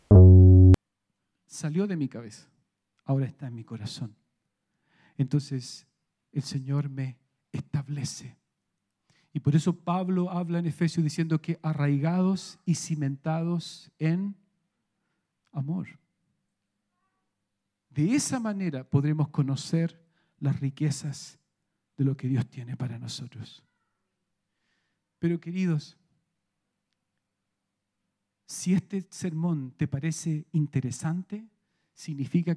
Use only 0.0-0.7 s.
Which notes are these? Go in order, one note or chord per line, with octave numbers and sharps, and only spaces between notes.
G#2
F#2